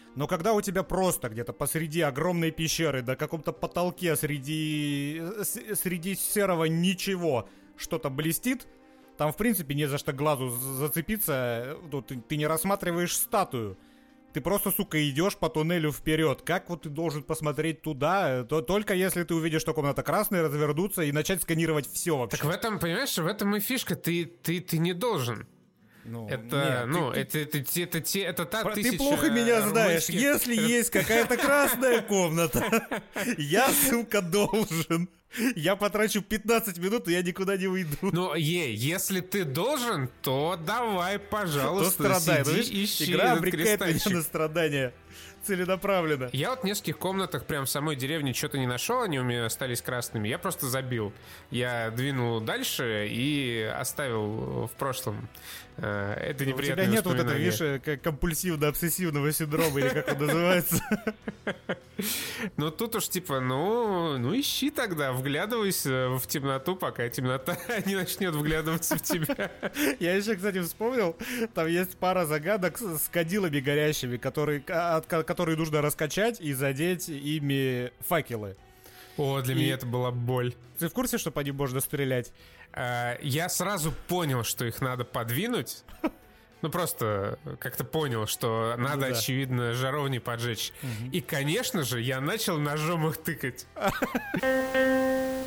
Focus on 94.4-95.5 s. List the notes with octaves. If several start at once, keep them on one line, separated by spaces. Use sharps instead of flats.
C4
C4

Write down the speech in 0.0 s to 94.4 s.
Но когда у тебя просто где-то посреди огромной пещеры, на каком-то потолке среди, среди серого ничего что-то блестит, там, в принципе, не за что глазу зацепиться, ну, ты, ты не рассматриваешь статую. Ты просто, сука, идешь по туннелю вперед. Как вот ты должен посмотреть туда? То, только если ты увидишь, что комната красная, развернуться и начать сканировать все вообще. Так в этом, понимаешь, в этом и фишка, ты, ты, ты не должен. Ну, Это, нет, ну, ты- это, это, это, это, те- это та Про- тысяча Ты плохо меня знаешь. Если есть какая-то красная комната, я, сука, должен. Я потрачу 15 минут, и я никуда не уйду. Ну, е, если ты должен, то давай, То пожалуйста, страдай. Ну, сиди, видишь, ищи Игра обрекает меня на страдания. Целенаправленно. Я вот в нескольких комнатах прям в самой деревне что-то не нашел, они у меня остались красными. Я просто забил. Я двинул дальше и оставил в прошлом э, это У тебя неприятное нет вот этого, видишь, э, как компульсивно-обсессивного синдрома, или как он называется. Ну тут уж типа, ну, ну ищи тогда, вглядывайся в темноту, пока темнота не начнет вглядываться в тебя. Я еще, кстати, вспомнил, там есть пара загадок с с кадилами горящими, которые, а, от ко- которые нужно раскачать и задеть ими факелы. О, для И- меня это была боль. Ты в курсе, что по ним можно стрелять? Э, Я сразу понял, что их надо подвинуть. Ну, просто как-то понял, что надо, Ну да. очевидно, жаровни поджечь. И, конечно же, я начал ножом их тыкать.